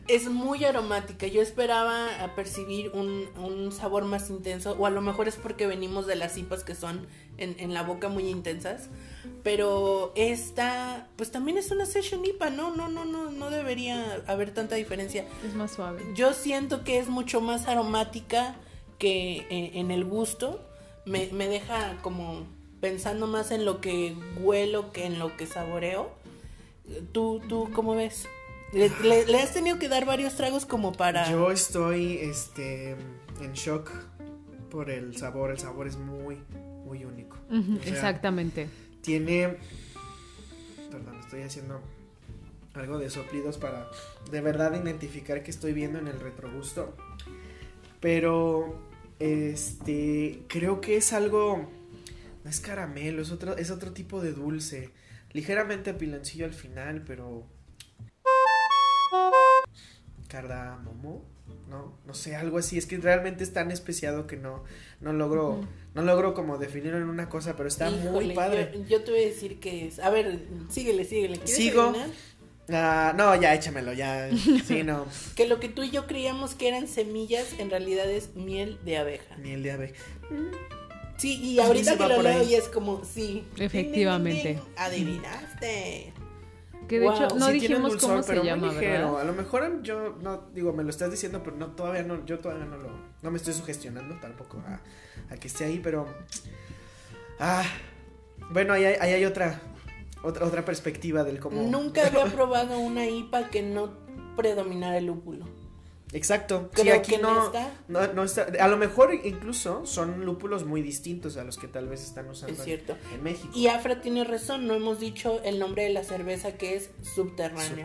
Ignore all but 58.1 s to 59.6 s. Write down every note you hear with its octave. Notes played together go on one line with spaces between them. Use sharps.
C5
A5
C#6
F#4
C5